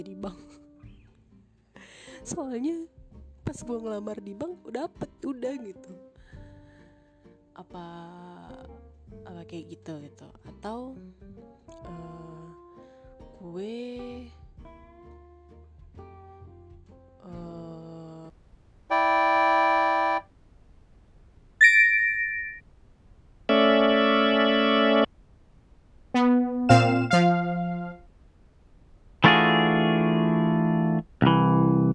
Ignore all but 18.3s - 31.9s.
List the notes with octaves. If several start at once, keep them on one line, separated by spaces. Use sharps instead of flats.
E4 D5 G5
A6 A#6 D7
A3 C#4 D5 E5
B3
A#2 C4 F5 E7
F3 F5
E3 A3 D4 F4 F#4 G#4
C2 E3